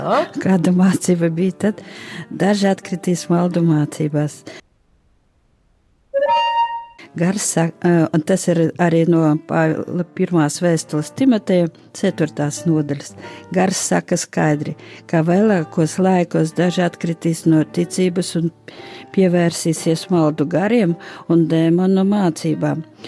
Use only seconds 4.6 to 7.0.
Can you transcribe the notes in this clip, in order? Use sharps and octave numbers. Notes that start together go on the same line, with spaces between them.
C#5
D5
A#5